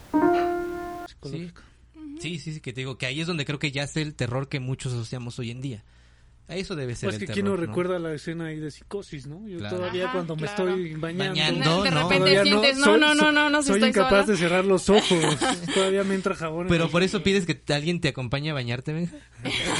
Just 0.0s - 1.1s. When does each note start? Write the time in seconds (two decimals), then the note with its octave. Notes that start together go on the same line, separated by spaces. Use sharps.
0.14 D#4
0.22 F4